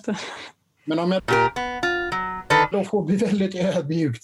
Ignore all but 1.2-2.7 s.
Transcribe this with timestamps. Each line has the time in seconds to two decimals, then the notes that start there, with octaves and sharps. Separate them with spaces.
1.28 A#2 G4 A#4
1.56 B3
1.83 F4
2.12 F#3
2.50 D3 D#3 A4 B4